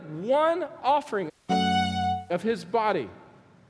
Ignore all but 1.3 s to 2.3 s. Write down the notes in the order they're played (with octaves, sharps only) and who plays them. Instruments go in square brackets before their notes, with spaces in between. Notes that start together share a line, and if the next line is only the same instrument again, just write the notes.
[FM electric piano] F#2 A3 [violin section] F#5